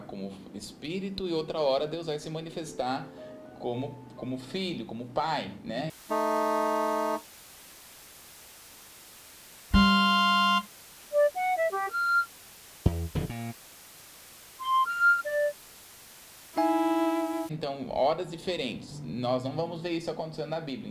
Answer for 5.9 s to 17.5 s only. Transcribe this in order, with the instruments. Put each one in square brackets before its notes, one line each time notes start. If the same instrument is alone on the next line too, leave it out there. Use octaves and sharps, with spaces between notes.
[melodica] A3 D#4
[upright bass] G3 [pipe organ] F5 C6
[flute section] D5
F#5
E5
G4
F6
[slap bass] E2
D#1 F2 D3 E3
A#2
[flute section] C6
F6
D5
[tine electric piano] D#4 E5 G#5 [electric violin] E4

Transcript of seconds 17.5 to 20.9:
Então, horas diferentes. Nós não vamos ver isso acontecendo na Bíblia.